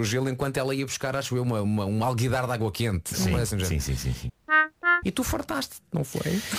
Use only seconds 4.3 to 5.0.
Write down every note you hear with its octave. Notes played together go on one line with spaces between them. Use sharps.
D#4
F4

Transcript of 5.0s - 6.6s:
E tu fartaste, não foi?